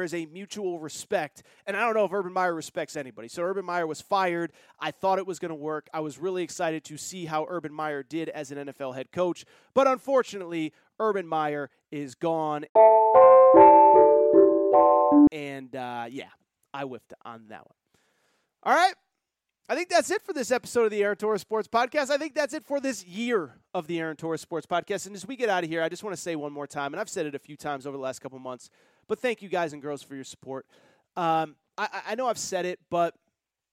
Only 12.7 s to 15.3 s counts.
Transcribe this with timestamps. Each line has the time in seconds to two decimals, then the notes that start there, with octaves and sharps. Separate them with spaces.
12.75 A4 E5 A5
13.14 C5 F#5 C6
13.54 E4 G4 D5 A5
13.94 F#4 A4 D5
14.33 E4 G4 D5
14.72 B4 D5 F#5 A5 C6
15.12 D4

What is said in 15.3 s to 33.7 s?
And uh, yeah, I whiffed on that one. All right. I think that's it for this episode of the Aaron Torres Sports Podcast. I think that's it for this year of the Aaron Torres Sports Podcast. And as we get out of here, I just want to say one more time, and I've said it a few times over the last couple months, but thank you guys and girls for your support. Um, I, I know I've said it, but